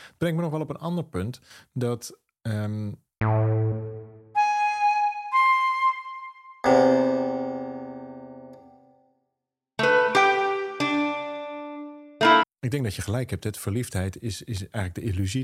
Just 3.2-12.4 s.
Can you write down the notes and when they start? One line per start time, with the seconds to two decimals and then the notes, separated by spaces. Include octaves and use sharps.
3.21 A2
4.35 G#5
5.32 C6
6.64 E2 C3
9.79 A3 B4
10.15 G4 G5
10.80 D4
12.21 A3 A#3 E4